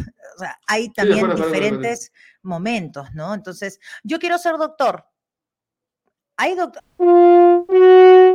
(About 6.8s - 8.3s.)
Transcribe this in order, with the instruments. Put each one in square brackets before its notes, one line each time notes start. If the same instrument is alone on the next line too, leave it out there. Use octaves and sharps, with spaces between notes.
[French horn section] F4
F#4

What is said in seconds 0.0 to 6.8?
O sea, hay también diferentes momentos, ¿no? Entonces, yo quiero ser doctor. Hay,